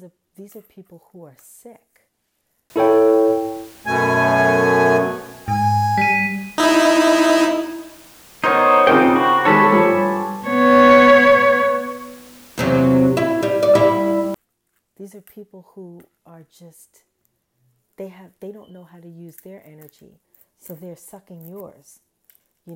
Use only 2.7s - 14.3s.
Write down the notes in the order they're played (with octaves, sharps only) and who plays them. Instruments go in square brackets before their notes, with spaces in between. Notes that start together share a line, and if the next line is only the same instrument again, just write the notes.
[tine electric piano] E4 A4 C#5 G5
[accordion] F#2 B2 A3 G#5
[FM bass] G#2 [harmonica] G#5
[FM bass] G3 [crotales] B6 D#7
[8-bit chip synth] D#4 E4
[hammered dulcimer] B3 A#4 C5 [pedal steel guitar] D#4 C#5
[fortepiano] C#3 F4 A#4 [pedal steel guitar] C4 D#4 G5 [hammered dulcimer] D6
[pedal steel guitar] F#4
[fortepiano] D#3 G3 G#3 [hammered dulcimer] A4 G#5 [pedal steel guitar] C#5 A5 B5
[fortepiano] G2 F3 G3
[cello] B3 C#5
[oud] E2 C3 F#3
E4
G3
D5
G3 E4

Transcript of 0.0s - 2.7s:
a these are people who are sick.